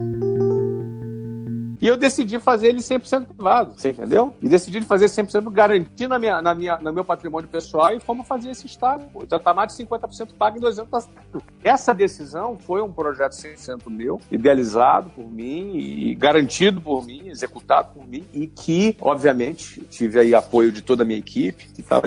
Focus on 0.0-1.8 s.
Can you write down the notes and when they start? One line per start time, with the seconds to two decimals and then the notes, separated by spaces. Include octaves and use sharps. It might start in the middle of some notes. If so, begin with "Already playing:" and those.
Already playing: A#2 F4
0.13 A#2
0.22 G4
0.36 A#2 G4
0.50 A4
0.58 A#2
0.80 A#2
1.02 A#2
1.24 A#2
1.47 A#2